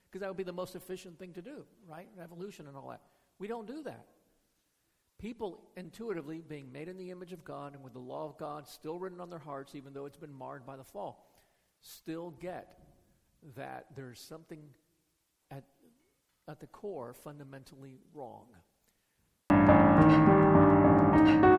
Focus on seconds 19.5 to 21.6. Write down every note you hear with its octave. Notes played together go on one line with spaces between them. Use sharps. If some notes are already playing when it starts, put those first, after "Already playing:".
Already playing: A1 G2
A1
D#3
G3
G2
A1
D#4
F#4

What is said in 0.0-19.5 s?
Because that would be the most efficient thing to do, right? Evolution and all that. We don't do that. People intuitively, being made in the image of God and with the law of God still written on their hearts, even though it's been marred by the fall, still get that there's something at the core fundamentally wrong.